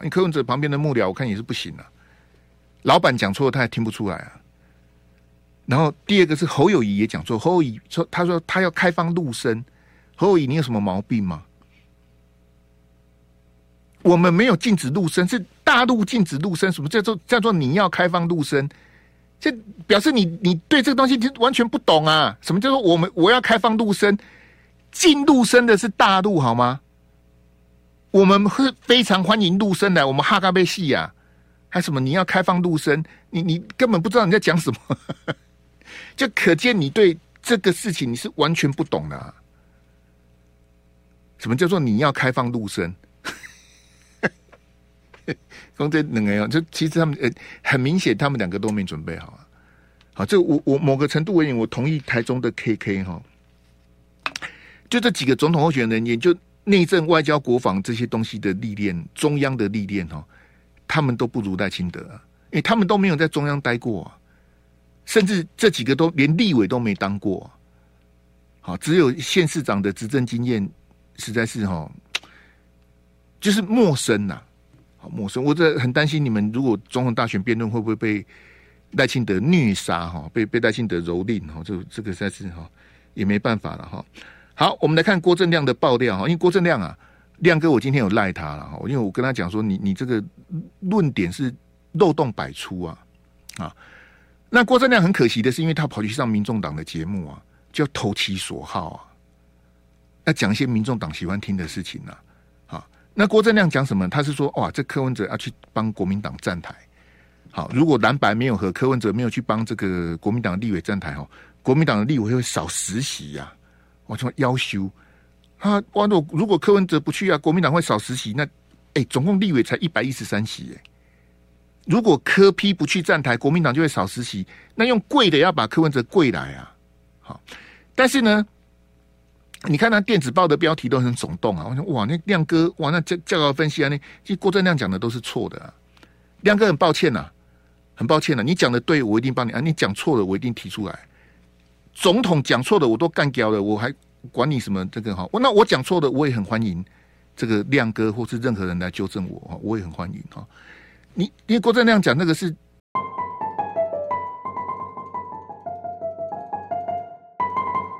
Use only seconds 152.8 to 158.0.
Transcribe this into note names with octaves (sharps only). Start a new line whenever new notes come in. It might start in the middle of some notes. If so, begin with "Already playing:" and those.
C6
B5
A5
G#5
E5
D5
B5
C6
B5
C6
C6
C6
B5
A5
G#5
F5
F5
E5
E5
G#5
F5
G#5
F5
F5
B5
C6
B5
C6